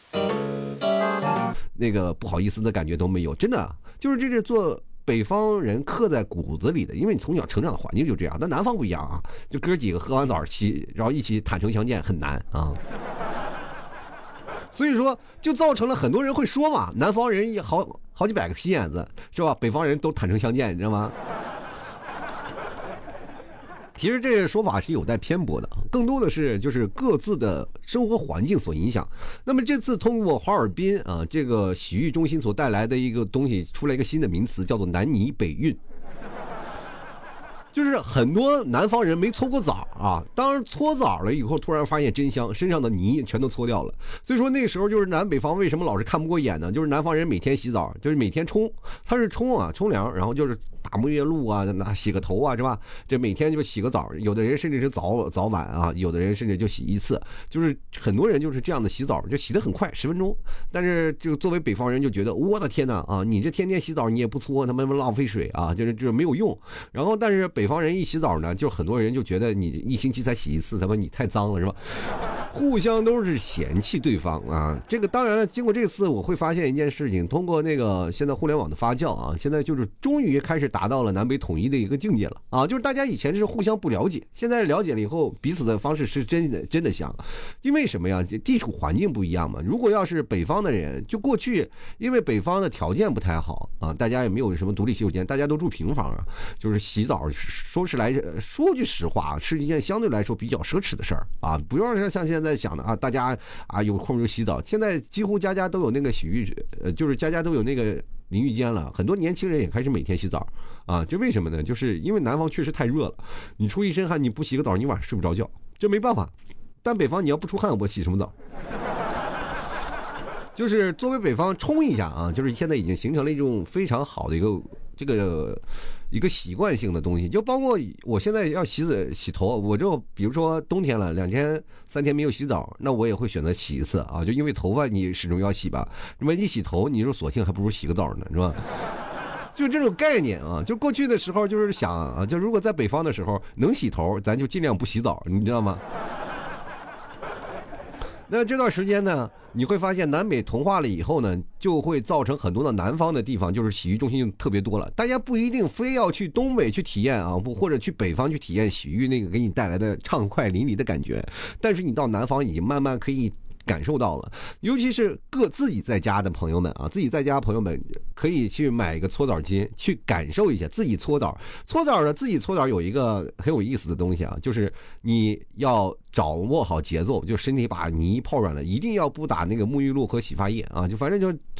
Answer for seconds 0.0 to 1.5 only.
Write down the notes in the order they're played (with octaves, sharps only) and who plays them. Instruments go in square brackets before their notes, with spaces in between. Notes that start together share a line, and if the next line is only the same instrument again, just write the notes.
[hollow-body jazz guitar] F#2 [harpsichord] D#3 G3
[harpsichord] C#2 [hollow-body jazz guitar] A4 B4 C#5
[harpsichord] G3 C#4 [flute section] E5
[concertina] A3 G#4 C5
[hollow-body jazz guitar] D3 F3 [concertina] A#3 [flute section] C#5 G#5 A5
[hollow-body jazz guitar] A#2 F3 F#3 [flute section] G5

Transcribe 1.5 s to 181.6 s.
那个不好意思的感觉都没有。真的，就是这是做北方人刻在骨子里的，因为你从小成长的环境就这样。但南方不一样啊，就哥几个喝完澡洗，然后一起坦诚相见很难啊。所以说，就造成了很多人会说嘛，南方人也好好几百个心眼子，是吧？北方人都坦诚相见，你知道吗？其实这个说法是有待偏颇的，更多的是就是各自的生活环境所影响。那么这次通过哈尔滨啊这个洗浴中心所带来的一个东西，出来一个新的名词，叫做南泥北运。就是很多南方人没搓过澡啊，当搓澡了以后，突然发现真香，身上的泥全都搓掉了。所以说那时候就是南北方为什么老是看不过眼呢？就是南方人每天洗澡，就是每天冲，他是冲啊冲凉，然后就是打沐浴露啊，那洗个头啊，是吧？这每天就洗个澡，有的人甚至是早早晚啊，有的人甚至就洗一次，就是很多人就是这样的洗澡，就洗得很快，十分钟。但是就作为北方人就觉得，我的天呐啊，你这天天洗澡你也不搓，他妈浪费水啊，就是就是没有用。然后但是北。北方人一洗澡呢，就很多人就觉得你一星期才洗一次，他妈你太脏了是吧？互相都是嫌弃对方啊。这个当然了，经过这次我会发现一件事情，通过那个现在互联网的发酵啊，现在就是终于开始达到了南北统一的一个境界了啊。就是大家以前是互相不了解，现在了解了以后，彼此的方式是真的真的像。因为什么呀？地处环境不一样嘛。如果要是北方的人，就过去因为北方的条件不太好啊，大家也没有什么独立洗手间，大家都住平房啊，就是洗澡。说是来说句实话啊，是一件相对来说比较奢侈的事儿啊，不要像像现在在想的啊，大家啊有空就洗澡。现在几乎家家都有那个洗浴，呃，就是家家都有那个淋浴间了。很多年轻人也开始每天洗澡啊，这为什么呢？就是因为南方确实太热了，你出一身汗，你不洗个澡，你晚上睡不着觉，这没办法。但北方你要不出汗，我洗什么澡？就是作为北方冲一下啊，就是现在已经形成了一种非常好的一个这个一个习惯性的东西。就包括我现在要洗澡洗头，我就比如说冬天了，两天三天没有洗澡，那我也会选择洗一次啊。就因为头发你始终要洗吧，那么一洗头，你说索性还不如洗个澡呢，是吧？就这种概念啊，就过去的时候就是想啊，就如果在北方的时候能洗头，咱就尽量不洗澡，你知道吗？那这段时间呢，你会发现南北同化了以后呢，就会造成很多的南方的地方，就是洗浴中心就特别多了。大家不一定非要去东北去体验啊，不或者去北方去体验洗浴那个给你带来的畅快淋漓的感觉，但是你到南方已经慢慢可以。感受到了，尤其是各自己在家的朋友们啊，自己在家朋友们可以去买一个搓澡巾，去感受一下自己搓澡。搓澡呢，自己搓澡有一个很有意思的东西啊，就是你要掌握好节奏，就身体把泥泡软了，一定要不打那个沐浴露和洗发液啊，就反正就